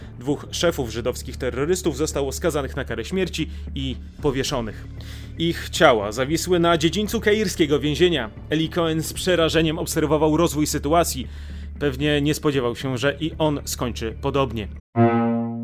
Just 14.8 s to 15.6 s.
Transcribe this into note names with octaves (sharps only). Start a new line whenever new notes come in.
A#2